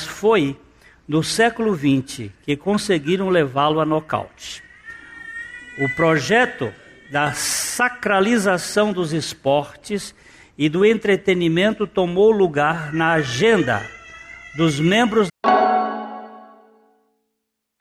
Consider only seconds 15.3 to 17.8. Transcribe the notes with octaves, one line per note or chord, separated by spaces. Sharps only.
A3 C#4 F#5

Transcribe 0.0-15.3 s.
foi no século XX que conseguiram levá-lo a nocaute. O projeto da sacralização dos esportes e do entretenimento tomou lugar na agenda dos membros